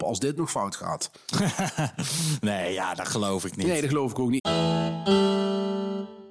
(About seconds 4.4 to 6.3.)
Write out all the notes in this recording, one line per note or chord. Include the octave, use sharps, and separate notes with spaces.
E2 E3 A3
G3 A3